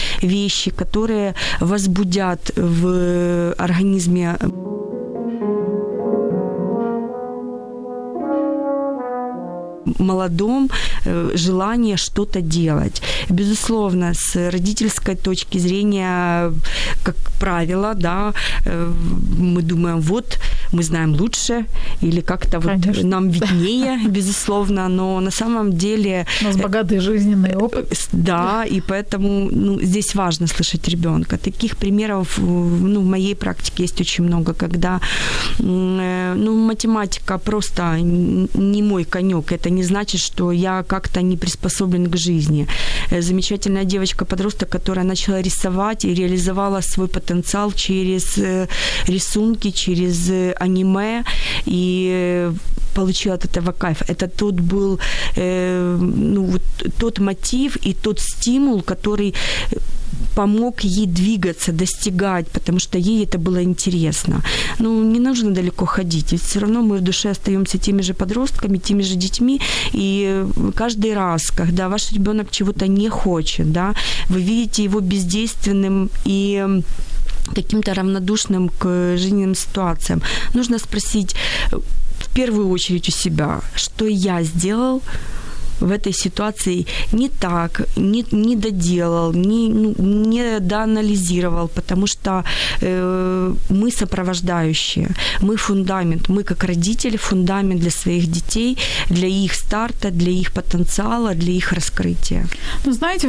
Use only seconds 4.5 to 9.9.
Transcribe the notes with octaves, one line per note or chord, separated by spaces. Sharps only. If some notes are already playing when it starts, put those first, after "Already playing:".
Already playing: F3 F#3
G#3
B3
A#3
G#3
F#3
G#3
B3 C#4
A#3
G#3
A#3
F#3 B3
F#3
G#3 A#3
B3
B3
B3
F4
C#4 D#4
C#4
B3
F3